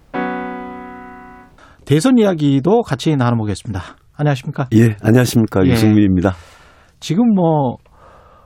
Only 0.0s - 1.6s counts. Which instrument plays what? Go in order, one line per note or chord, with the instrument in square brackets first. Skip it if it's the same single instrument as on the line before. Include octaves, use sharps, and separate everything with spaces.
[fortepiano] F#3 B3 C#4